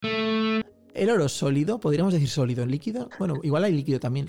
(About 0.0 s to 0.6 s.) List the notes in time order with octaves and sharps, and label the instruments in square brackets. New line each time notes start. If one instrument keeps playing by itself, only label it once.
[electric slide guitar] A3